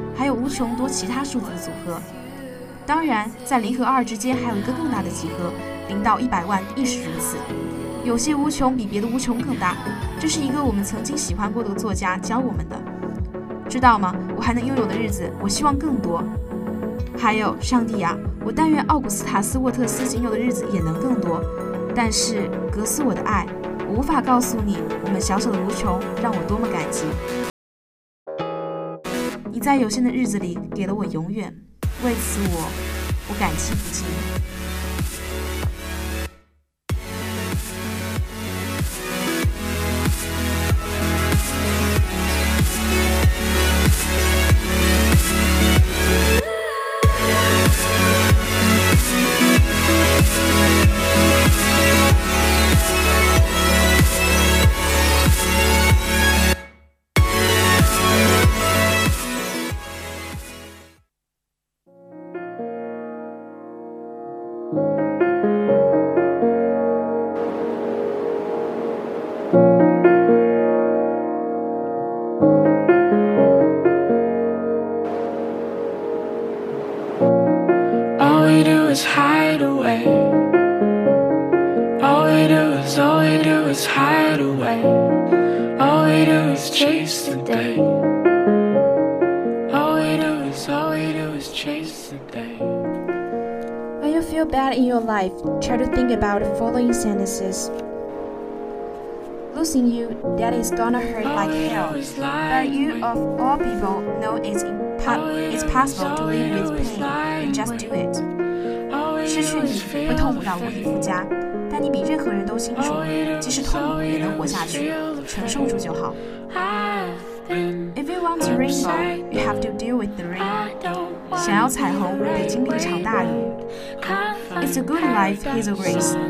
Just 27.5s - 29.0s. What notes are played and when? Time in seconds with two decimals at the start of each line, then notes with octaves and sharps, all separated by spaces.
28.27 D#2
28.40 E3 G#4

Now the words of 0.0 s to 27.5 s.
还有无穷多其他数字的组合。当然，在零和二之间还有一个更大的集合，零到一百万亦是如此。有些无穷比别的无穷更大，这是一个我们曾经喜欢过的作家教我们的。知道吗？我还能拥有的日子，我希望更多。还有，上帝呀，我但愿奥古斯塔斯沃特斯仅有的日子也能更多。但是，格斯，我的爱，我无法告诉你，我们小小的无穷让我多么感激。